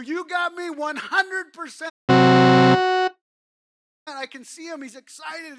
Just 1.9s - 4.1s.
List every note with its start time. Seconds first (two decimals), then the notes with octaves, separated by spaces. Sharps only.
2.09 C3 F#3 C4 F#4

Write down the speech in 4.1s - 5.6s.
I can see him. He's excited.